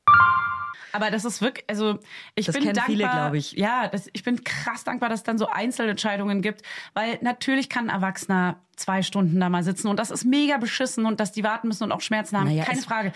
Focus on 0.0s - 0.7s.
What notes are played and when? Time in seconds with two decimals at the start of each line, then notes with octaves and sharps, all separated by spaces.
0.08 D6
0.14 F6
0.20 C6